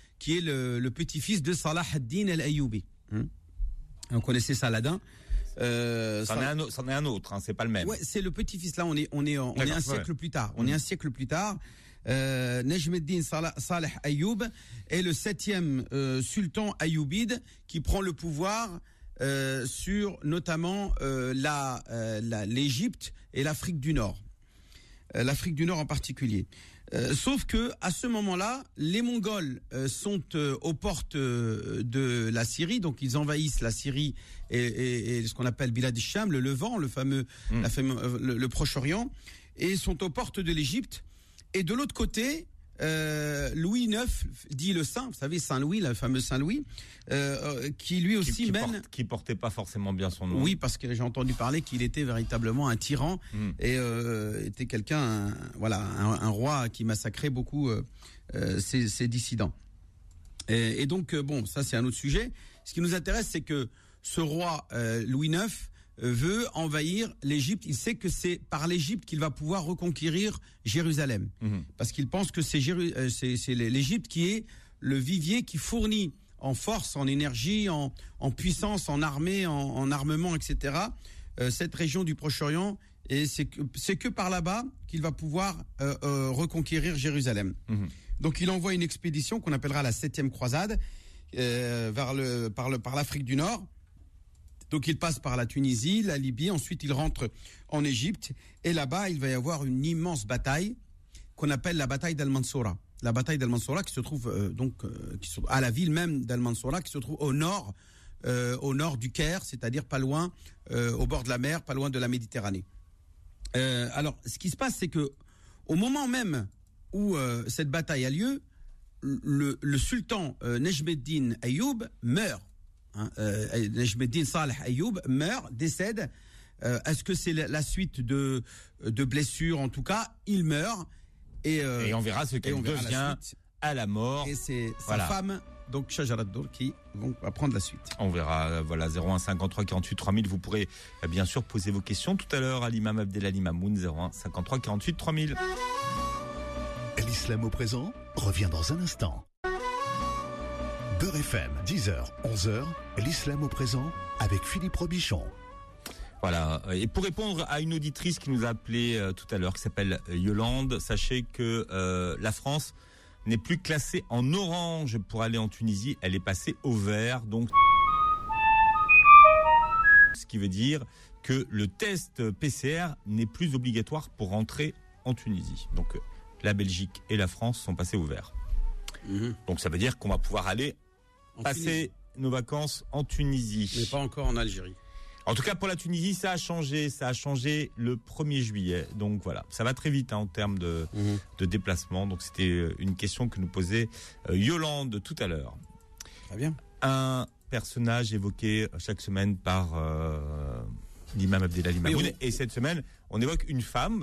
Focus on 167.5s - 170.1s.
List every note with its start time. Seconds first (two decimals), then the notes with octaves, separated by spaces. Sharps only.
167.53 C#6
167.87 D#6
168.30 A5
168.74 D#6
168.89 D#7
169.04 D6
169.24 D#5
169.44 A#5
169.62 E6
169.83 G#6